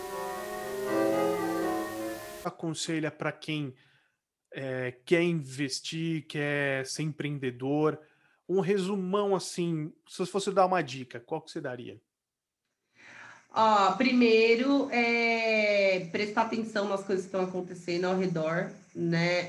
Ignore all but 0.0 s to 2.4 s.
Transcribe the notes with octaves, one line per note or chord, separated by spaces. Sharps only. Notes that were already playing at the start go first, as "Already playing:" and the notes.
Already playing: G3 F#4
F3
G#3
C3
A2 G4
F3 G#4
A2 G4
G#3 F#4
A2
F4
G#3